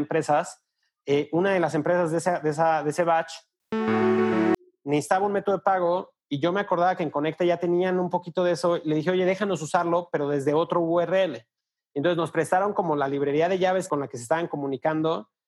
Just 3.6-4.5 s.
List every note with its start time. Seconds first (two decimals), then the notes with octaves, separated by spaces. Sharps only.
3.72 A3 F#4
3.88 A2
4.02 A3
4.18 A3 E4
4.32 F#3